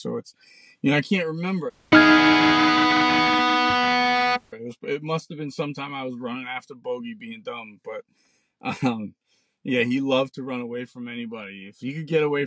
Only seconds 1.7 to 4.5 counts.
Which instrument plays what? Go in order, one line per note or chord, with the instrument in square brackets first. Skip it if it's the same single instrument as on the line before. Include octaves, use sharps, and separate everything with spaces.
[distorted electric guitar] B3 G#4 [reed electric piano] D#4 F6 G#6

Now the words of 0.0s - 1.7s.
So it's, you know, I can't remember.